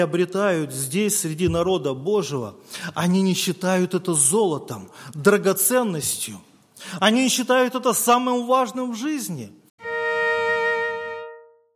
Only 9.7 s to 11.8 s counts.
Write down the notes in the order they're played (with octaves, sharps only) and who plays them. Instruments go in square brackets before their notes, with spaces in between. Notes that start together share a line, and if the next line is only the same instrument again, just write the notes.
[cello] A#4 D#5